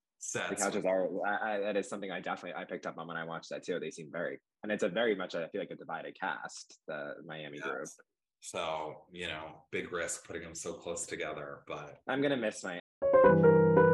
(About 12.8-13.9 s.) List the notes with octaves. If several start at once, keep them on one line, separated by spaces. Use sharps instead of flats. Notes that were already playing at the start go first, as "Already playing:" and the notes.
C#5
C5
G2 E3 B4
A#4
B4